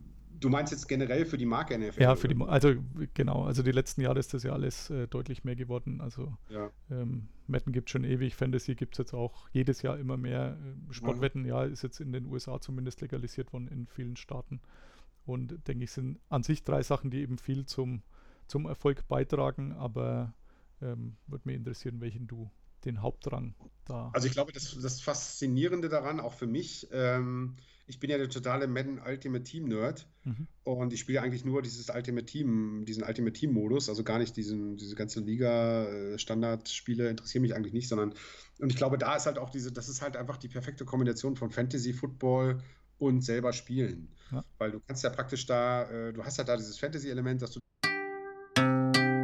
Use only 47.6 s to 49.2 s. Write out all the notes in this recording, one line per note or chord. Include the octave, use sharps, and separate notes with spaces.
G4
C3
G4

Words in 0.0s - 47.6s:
du meinst jetzt generell für die Marke NFL? Ja, für die, also genau, also die letzten Jahre ist das ja alles äh, deutlich mehr geworden. Also ja. ähm, Metten gibt es schon ewig, Fantasy gibt es jetzt auch jedes Jahr immer mehr. Äh, Sportwetten, ja. ja, ist jetzt in den USA zumindest legalisiert worden in vielen Staaten. Und denke ich, sind an sich drei Sachen, die eben viel zum, zum Erfolg beitragen, aber ähm, würde mich interessieren, welchen du den Hauptrang da. Also ich glaube, das, das Faszinierende daran, auch für mich, ähm, ich bin ja der totale Madden Ultimate Team Nerd mhm. und ich spiele eigentlich nur dieses Ultimate Team, diesen Ultimate Team Modus, also gar nicht diesen, diese ganze Liga äh, Standardspiele interessieren mich eigentlich nicht, sondern und ich glaube, da ist halt auch diese, das ist halt einfach die perfekte Kombination von Fantasy Football und selber spielen. Ja. Weil du kannst ja praktisch da, äh, du hast ja da dieses Fantasy-Element, dass du